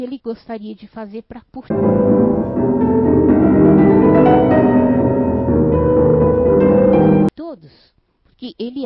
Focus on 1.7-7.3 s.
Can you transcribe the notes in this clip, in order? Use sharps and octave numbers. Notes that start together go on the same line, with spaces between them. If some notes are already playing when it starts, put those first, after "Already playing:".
Already playing: A1 A2 E3 G3 C5
A1 B4
A2 E3 G3
E1
E2 C3 E3
E1 A4
E2 C3 E3 D#4
C2 D#4
E4
C3 D#3 G3 D#4
E4
C2 G4
A4
C3 D#3 G3 B4
E5
E1 F#5
E2 C3 D#5
E1
E2 C3
E1
D#2 D#3
E1 B4
D#2 D#3 A4
A1 B4
G2 D#3 G3 B4
C5
A1 B4
G2 D#3 G3 G5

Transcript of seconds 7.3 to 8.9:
todos, porque ele